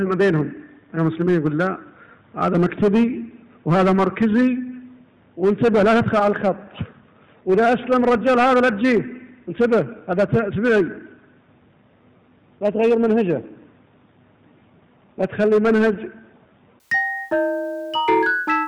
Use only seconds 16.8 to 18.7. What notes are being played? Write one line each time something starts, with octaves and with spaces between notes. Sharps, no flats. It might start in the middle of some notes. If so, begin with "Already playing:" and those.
G5 A#6
E4 D#5 G6
A#5 D#6 F#7
E4 F#4 A4 A#5 C7 D7
F#6 G#6
D#4 A5 E6 G#6 B6 E7